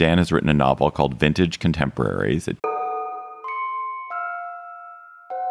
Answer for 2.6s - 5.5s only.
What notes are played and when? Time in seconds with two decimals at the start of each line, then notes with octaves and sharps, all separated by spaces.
2.64 A4 F#5 D#6
3.44 C6 C#7
4.10 F5 E6 F6
5.30 C5 F#5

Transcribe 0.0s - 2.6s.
Dan has written a novel called Vintage Contemporaries. It